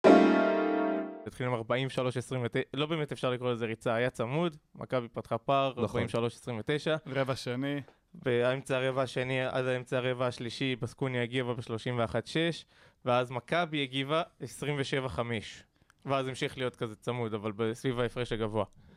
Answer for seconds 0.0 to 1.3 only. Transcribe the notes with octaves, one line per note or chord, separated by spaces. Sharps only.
G3 A3 A#3 C#4 D#4 F4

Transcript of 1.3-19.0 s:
התחיל עם 43-29, לא באמת אפשר לקרוא לזה ריצה, היה צמוד, מכבי פתחה פער, נכון. 43-29, רבע שני, באמצע הרבע השני עד האמצע הרבע השלישי, בסקוניה הגיבה ב-31-6, ואז מכבי הגיבה 27-5. ואז המשיך להיות כזה צמוד, אבל סביב ההפרש הגבוה.